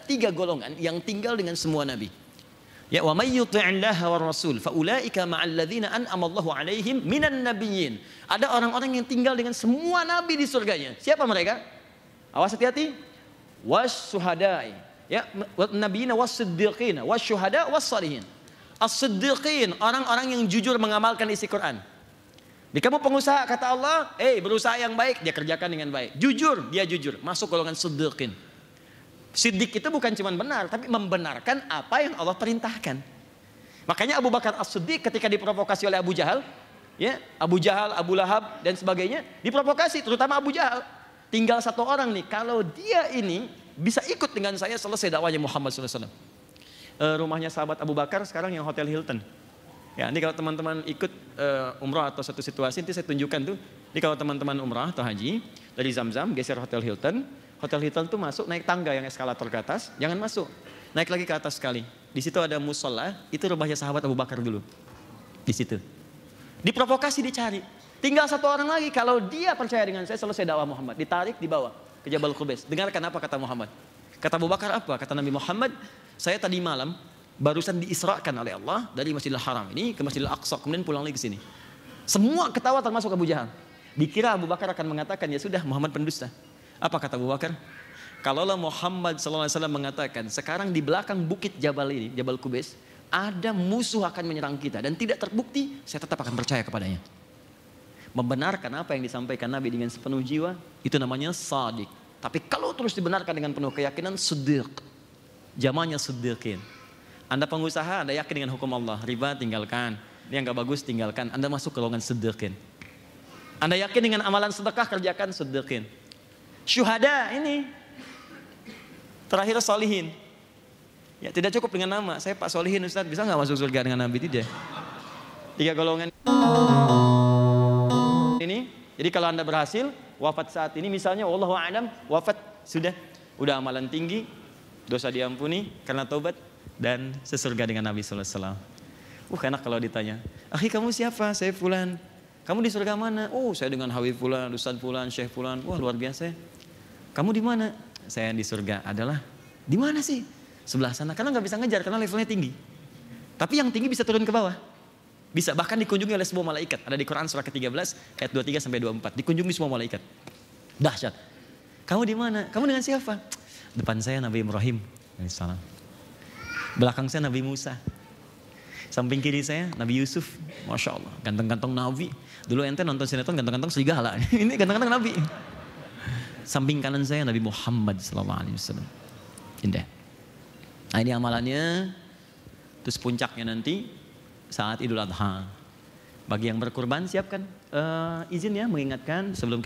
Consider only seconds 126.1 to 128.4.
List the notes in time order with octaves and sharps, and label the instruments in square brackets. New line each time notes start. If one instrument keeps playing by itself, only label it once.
[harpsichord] B3 [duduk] C#4
[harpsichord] A#3
[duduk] D#3
[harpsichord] B3
[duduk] C#3 [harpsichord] A#3
[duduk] B2 [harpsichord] B3
[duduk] C#3 [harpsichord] B3
[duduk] D#3
E3
D#3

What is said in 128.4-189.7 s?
ini. Jadi kalau anda berhasil wafat saat ini misalnya Allah alam wafat. Sudah. Udah amalan tinggi dosa diampuni karena tobat dan sesurga dengan Nabi Sallallahu Alaihi Wasallam. Uh enak kalau ditanya, akhi kamu siapa? Saya Fulan. Kamu di surga mana? Oh saya dengan Habib Fulan, Ustaz Fulan, Syekh Fulan. Wah luar biasa. Kamu di mana? saya di surga adalah di mana sih? Sebelah sana. Karena nggak bisa ngejar karena levelnya tinggi. Tapi yang tinggi bisa turun ke bawah. Bisa bahkan dikunjungi oleh semua malaikat. Ada di Quran surah ke-13 ayat 23 sampai 24. Dikunjungi semua malaikat. Dahsyat. Kamu di mana? Kamu dengan siapa? Depan saya Nabi Ibrahim alaihissalam. Belakang saya Nabi Musa. Samping kiri saya Nabi Yusuf. Masya Allah. Ganteng-ganteng Nabi. Dulu ente nonton sinetron ganteng-ganteng serigala. Ini ganteng-ganteng Nabi. Samping kanan saya Nabi Muhammad wasallam. Indah. Nah ini amalannya. Terus puncaknya nanti saat Idul Adha. Bagi yang berkurban siapkan uh, izin ya mengingatkan sebelum